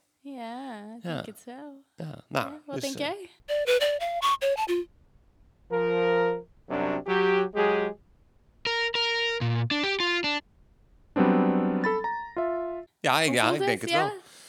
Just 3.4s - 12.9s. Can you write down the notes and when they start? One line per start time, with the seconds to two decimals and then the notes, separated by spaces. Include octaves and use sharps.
3.49 D5
3.66 B4
3.80 D5
4.00 F5
4.22 C#6
4.41 C#5
4.57 A5
4.68 F4
5.70 F3 A#4
6.68 F#2 C3 F#3 G3 D4
7.06 F#3 G4
7.54 F#3 G#3 G4 G#4
8.67 A#4
8.95 A#4
9.41 A#2
9.71 D4
9.83 G4
10.00 F4
10.24 D4
11.16 F#3 G3 B3 C4 D4
11.84 A4 B5 A6
12.04 A#5
12.36 F4 E5